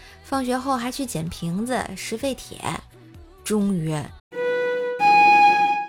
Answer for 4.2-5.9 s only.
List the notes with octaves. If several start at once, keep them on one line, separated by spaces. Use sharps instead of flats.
B4
G#5